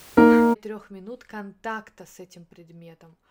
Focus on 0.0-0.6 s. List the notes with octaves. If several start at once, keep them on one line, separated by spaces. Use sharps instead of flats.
A#3 D#4 A#4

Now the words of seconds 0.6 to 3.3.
трех минут контакта с этим предметом.